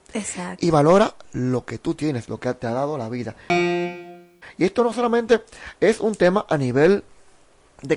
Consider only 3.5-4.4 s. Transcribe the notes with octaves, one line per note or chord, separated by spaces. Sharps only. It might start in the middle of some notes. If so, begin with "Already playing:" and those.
Already playing: F3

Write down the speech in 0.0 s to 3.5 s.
Exacto. y valora lo que tú tienes, lo que te ha dado la vida.